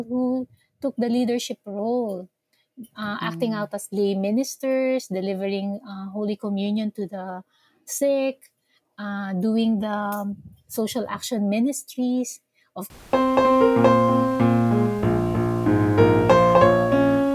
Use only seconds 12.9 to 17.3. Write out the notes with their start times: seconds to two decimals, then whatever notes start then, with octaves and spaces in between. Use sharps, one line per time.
13.13 C4 C5
13.37 C5
13.45 C4
13.61 A#4
13.76 A#2
13.84 C5
14.08 C4
14.40 A#2
14.71 G#3
15.03 A#1
15.34 A#1
15.66 G#2
15.98 A#1 A#4
16.30 F3 C5
16.55 C5
16.61 A#1 C#5
16.92 C#4